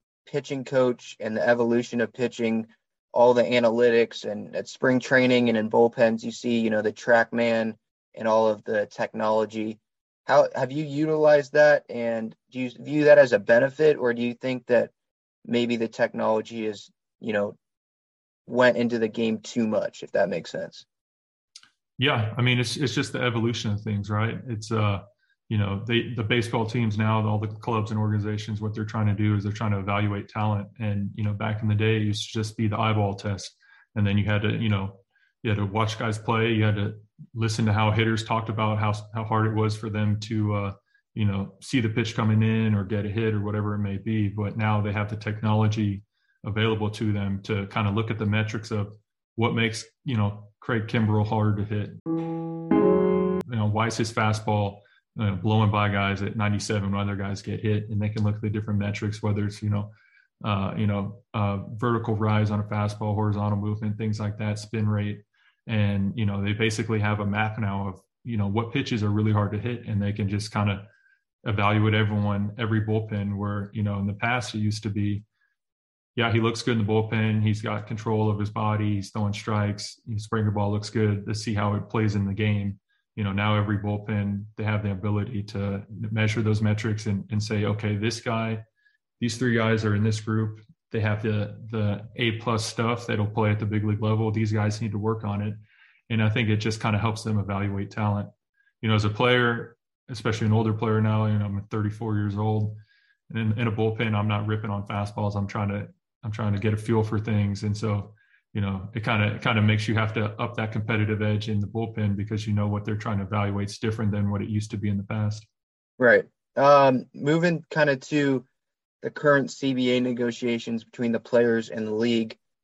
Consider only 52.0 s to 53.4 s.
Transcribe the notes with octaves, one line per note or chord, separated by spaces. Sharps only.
E3
G#3
F#3